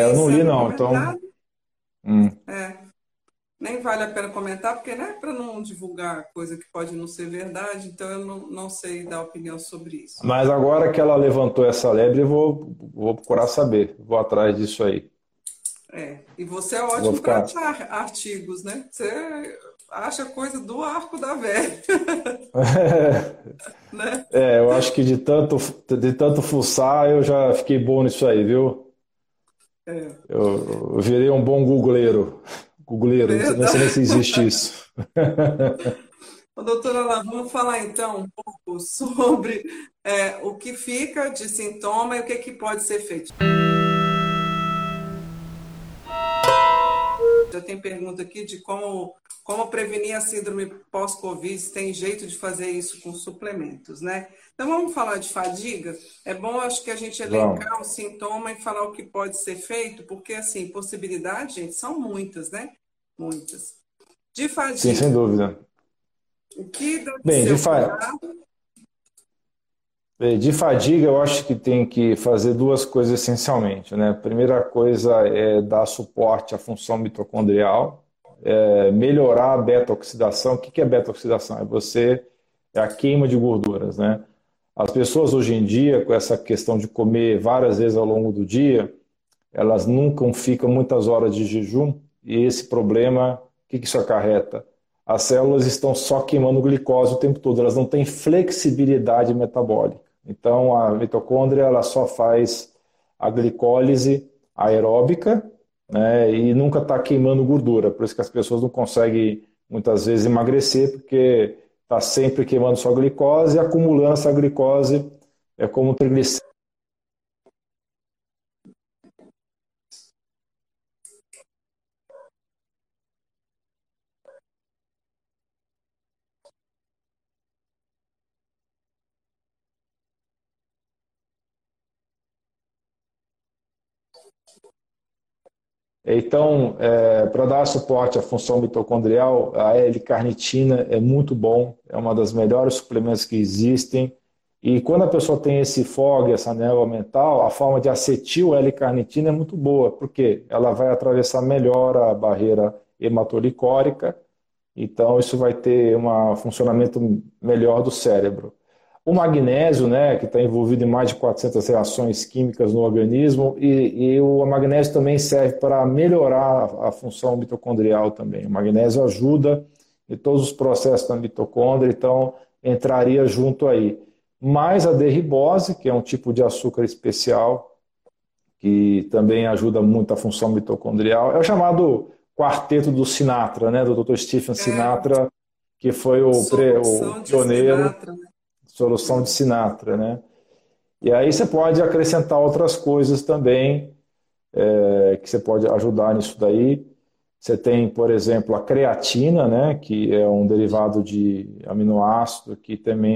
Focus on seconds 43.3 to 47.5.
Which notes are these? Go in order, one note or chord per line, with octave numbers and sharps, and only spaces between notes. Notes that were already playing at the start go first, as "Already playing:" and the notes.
E3 G3 E5
E5 A#5
B4 C5
A#4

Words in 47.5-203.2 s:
Já tem pergunta aqui de como, como prevenir a síndrome pós-Covid, tem jeito de fazer isso com suplementos, né? Então vamos falar de fadiga. É bom, acho que a gente elencar o sintoma e falar o que pode ser feito, porque assim, possibilidades, gente, são muitas, né? Muitas. De fadiga. Sim, sem dúvida. O que deve Bem, de, fa... de fadiga, eu acho que tem que fazer duas coisas essencialmente. Né? A primeira coisa é dar suporte à função mitocondrial, é melhorar a beta-oxidação. O que é beta-oxidação? É você é a queima de gorduras. Né? As pessoas hoje em dia, com essa questão de comer várias vezes ao longo do dia, elas nunca ficam muitas horas de jejum, e esse problema, o que isso acarreta? as células estão só queimando glicose o tempo todo, elas não têm flexibilidade metabólica. Então a mitocôndria ela só faz a glicólise aeróbica né, e nunca está queimando gordura. Por isso que as pessoas não conseguem muitas vezes emagrecer, porque está sempre queimando sua glicose e acumulando essa glicose é como triglicéridos Então, é, para dar suporte à função mitocondrial, a L-carnitina é muito bom, é uma das melhores suplementos que existem. E quando a pessoa tem esse fog, essa névoa mental, a forma de acetil L-carnitina é muito boa, porque ela vai atravessar melhor a barreira hematolicórica, então isso vai ter um funcionamento melhor do cérebro. O magnésio, né, que está envolvido em mais de 400 reações químicas no organismo, e, e o magnésio também serve para melhorar a, a, função mitocondrial também. O magnésio ajuda em todos os processos da mitocôndria, então entraria junto aí. Mais a derribose, que é um tipo de açúcar especial, que também ajuda muito a função mitocondrial. É o chamado quarteto do Sinatra, né, do Dr. Stephen é. Sinatra, que foi o, pre, o pioneiro. Sinatra, né? Solução de Sinatra, né? E aí você pode acrescentar outras coisas também é, que você pode ajudar nisso daí. Você tem, por exemplo, a creatina, né, que é um derivado de aminoácido que também